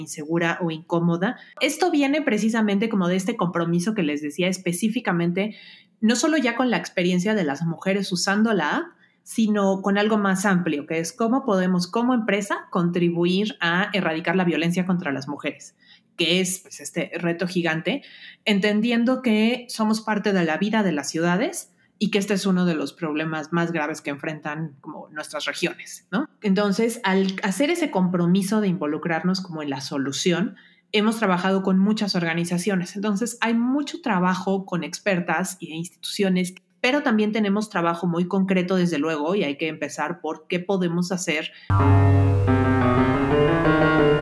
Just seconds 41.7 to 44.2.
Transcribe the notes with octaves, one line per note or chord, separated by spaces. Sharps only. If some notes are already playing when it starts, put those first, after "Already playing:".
Already playing: G2
C#3
C3
C3
B2
C3
G#2 C#3
D3
E3
D#3
G2 D#3
D3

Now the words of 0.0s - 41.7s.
insegura o incómoda. Esto viene precisamente como de este compromiso que les decía específicamente, no solo ya con la experiencia de las mujeres usando la app, sino con algo más amplio, que es cómo podemos como empresa contribuir a erradicar la violencia contra las mujeres, que es pues, este reto gigante, entendiendo que somos parte de la vida de las ciudades y que este es uno de los problemas más graves que enfrentan como nuestras regiones, ¿no? Entonces, al hacer ese compromiso de involucrarnos como en la solución, hemos trabajado con muchas organizaciones. Entonces, hay mucho trabajo con expertas e instituciones pero también tenemos trabajo muy concreto desde luego y hay que empezar por qué podemos hacer